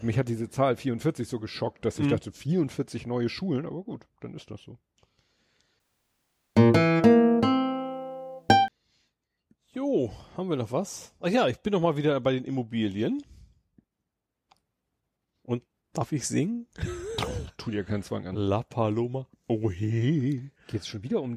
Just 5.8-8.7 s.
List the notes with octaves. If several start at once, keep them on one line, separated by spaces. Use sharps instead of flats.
A#2
E3
A#3
C4
G5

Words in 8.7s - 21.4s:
Jo, haben wir noch was? Ach ja, ich bin noch mal wieder bei den Immobilien. Und darf ich singen? Tu dir keinen Zwang an. La Paloma. Oh hey. Geht's schon wieder um